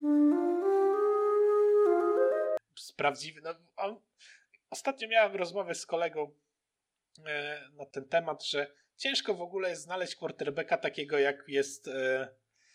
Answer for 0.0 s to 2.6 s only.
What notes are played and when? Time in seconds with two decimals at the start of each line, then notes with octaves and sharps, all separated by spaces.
0.01 D4
0.32 F4
0.62 G4
0.93 G#4
1.86 F4
2.01 G#4
2.17 C5
2.32 D#5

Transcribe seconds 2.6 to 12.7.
Sprawdziwy. No, on... Ostatnio miałem rozmowę z kolegą e, na ten temat, że ciężko w ogóle jest znaleźć quarterbacka takiego jak jest e,